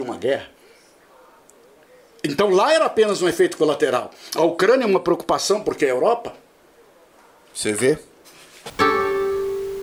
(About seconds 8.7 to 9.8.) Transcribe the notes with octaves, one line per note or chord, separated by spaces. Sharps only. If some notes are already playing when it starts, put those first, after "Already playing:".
G4 A4 C#5